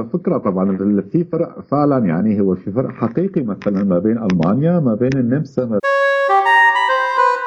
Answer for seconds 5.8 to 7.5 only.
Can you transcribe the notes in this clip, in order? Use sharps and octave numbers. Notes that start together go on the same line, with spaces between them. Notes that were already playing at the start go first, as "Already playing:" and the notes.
C#5
G4
A#5
B5
C5
B4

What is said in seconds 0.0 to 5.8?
فكرة طبعا في فرق فعلا يعني هو في فرق حقيقي مثلا ما بين ألمانيا ما بين النمسا ما